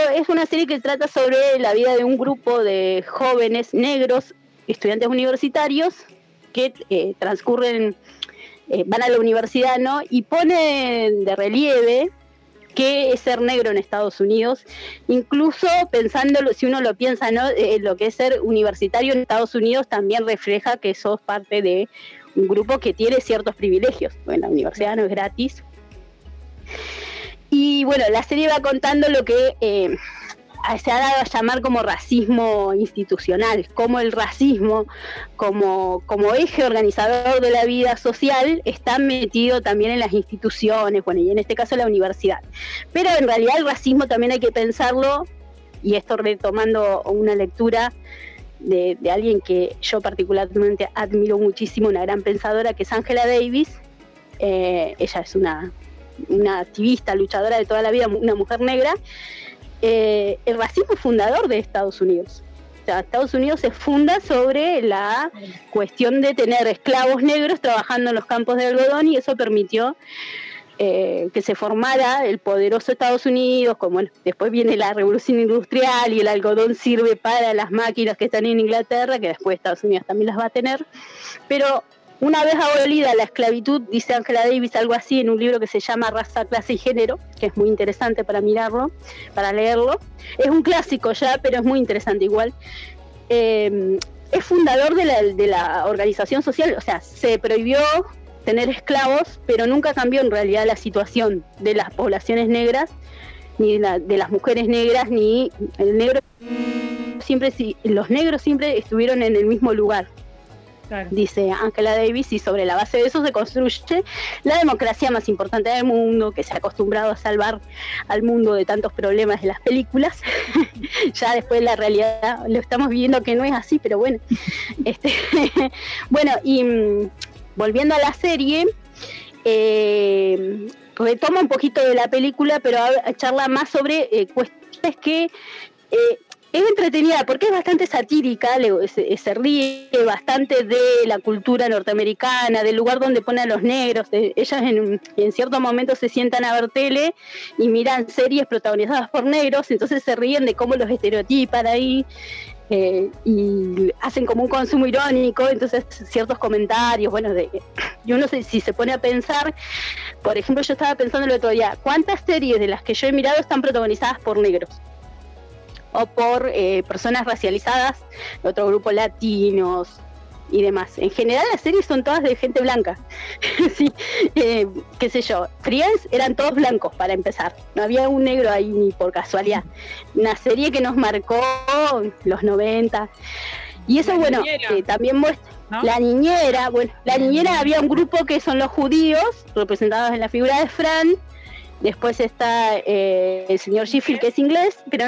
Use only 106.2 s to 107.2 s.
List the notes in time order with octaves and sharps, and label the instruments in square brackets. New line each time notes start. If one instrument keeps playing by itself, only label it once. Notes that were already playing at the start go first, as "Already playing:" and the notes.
[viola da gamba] A#3 B3 D#4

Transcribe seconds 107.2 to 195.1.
siempre, si- los negros siempre estuvieron en el mismo lugar dice Angela Davis, y sobre la base de eso se construye la democracia más importante del mundo, que se ha acostumbrado a salvar al mundo de tantos problemas de las películas. ya después la realidad lo estamos viendo que no es así, pero bueno. este, bueno, y mm, volviendo a la serie, eh, retoma un poquito de la película, pero charla más sobre eh, cuestiones que eh, es entretenida porque es bastante satírica, se, ríe bastante de la cultura norteamericana, del lugar donde ponen a los negros. de- ellas en, en cierto momento se sientan a ver tele y miran series protagonizadas por negros, entonces se ríen de cómo los estereotipan ahí. eh, y hacen como un consumo irónico, entonces ciertos comentarios, bueno, y uno se- si se pone a pensar, por ejemplo, yo estaba pensando el otro día, ¿cuántas series de las que yo he mirado están protagonizadas por negros? O por eh, personas racializadas, de otro grupo latinos y demás. En general las series son todas de gente blanca. sí, eh, qué sé yo. Friends eran todos blancos para empezar. No había un negro ahí ni por casualidad. Una serie que nos marcó los 90. Y eso, La bueno, niñera. eh, también muestra. ¿No? La niñera, bueno, la niñera había un grupo que son los judíos, representados en la figura de Fran. Después está eh, el señor Sheffield, que es inglés, pero